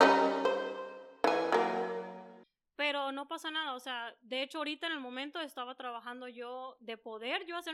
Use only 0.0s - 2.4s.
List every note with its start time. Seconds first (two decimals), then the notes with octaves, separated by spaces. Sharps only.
0.01 G3 C#4 D#4
0.45 C5
1.24 E3 G#5
1.52 F#3 A#3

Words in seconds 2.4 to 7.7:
pero no pasa nada. O sea, de hecho ahorita en el momento estaba trabajando yo de poder yo hacer